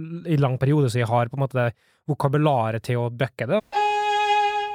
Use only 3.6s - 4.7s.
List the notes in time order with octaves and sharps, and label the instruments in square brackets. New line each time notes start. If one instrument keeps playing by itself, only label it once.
[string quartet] G#4